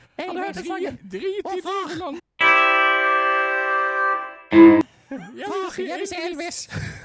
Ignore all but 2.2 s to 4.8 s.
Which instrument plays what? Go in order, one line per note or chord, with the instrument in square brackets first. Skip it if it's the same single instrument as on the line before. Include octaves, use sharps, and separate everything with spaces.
[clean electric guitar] E4 [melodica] G4 C5 D5
[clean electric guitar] G#2 [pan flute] E4